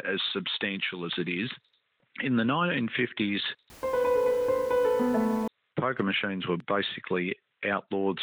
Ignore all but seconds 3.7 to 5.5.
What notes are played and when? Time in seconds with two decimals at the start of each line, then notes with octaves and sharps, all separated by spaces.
3.83 C5
3.93 B4
4.05 B4
4.15 A4
4.26 B4
4.48 C5
4.71 B4
4.85 A4
4.99 B3
5.14 A3